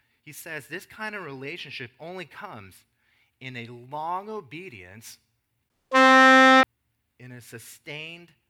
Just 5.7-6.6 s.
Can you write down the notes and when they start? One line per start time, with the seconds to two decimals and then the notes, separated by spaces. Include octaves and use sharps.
5.93 C4